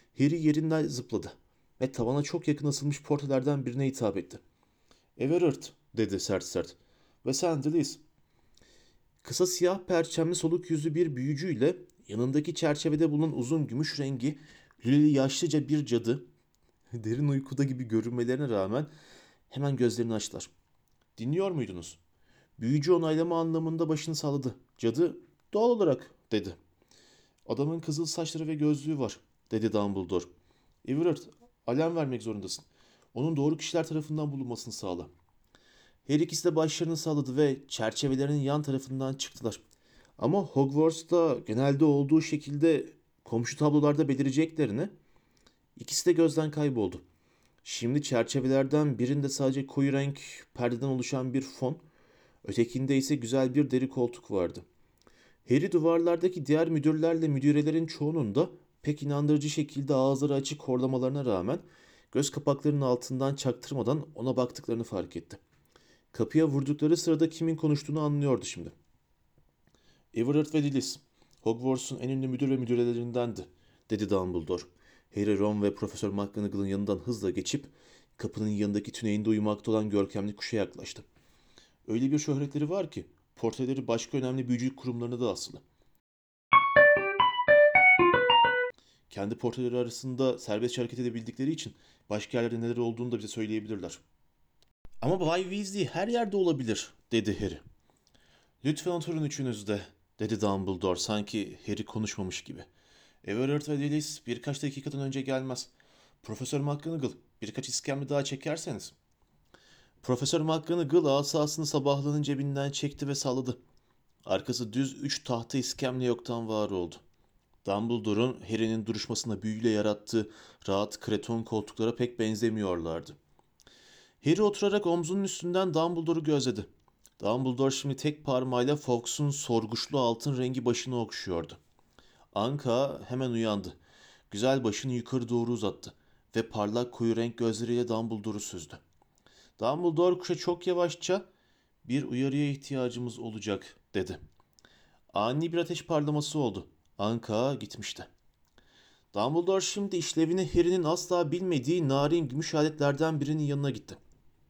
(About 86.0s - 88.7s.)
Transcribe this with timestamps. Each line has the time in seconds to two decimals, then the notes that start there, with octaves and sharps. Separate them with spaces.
86.53 C#6
86.76 D5
86.97 G4
87.20 B5
87.48 D5
87.75 F#5
87.99 F4
88.14 B4
88.30 A#5
88.45 B4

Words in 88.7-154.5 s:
Kendi portreleri arasında serbest hareket edebildikleri için başka yerlerde neler olduğunu da bize söyleyebilirler. Ama Bay Weasley her yerde olabilir, dedi Harry. Lütfen oturun üçünüz de, dedi Dumbledore sanki Harry konuşmamış gibi. Everard ve Dillis birkaç dakikadan önce gelmez. Profesör McGonagall birkaç iskemle daha çekerseniz. Profesör McGonagall asasını sabahlığının cebinden çekti ve salladı. Arkası düz üç tahta iskemle yoktan var oldu. Dumbledore'un Harry'nin duruşmasında büyüyle yarattığı rahat kreton koltuklara pek benzemiyorlardı. Harry oturarak omzunun üstünden Dumbledore'u gözledi. Dumbledore şimdi tek parmağıyla Fawkes'un sorguçlu altın rengi başını okşuyordu. Anka hemen uyandı. Güzel başını yukarı doğru uzattı ve parlak koyu renk gözleriyle Dumbledore'u süzdü. Dumbledore kuşa çok yavaşça bir uyarıya ihtiyacımız olacak dedi. Ani bir ateş parlaması oldu. Anka gitmişti. Dumbledore şimdi işlevini Harry'nin asla bilmediği narin gümüş aletlerden birinin yanına gitti.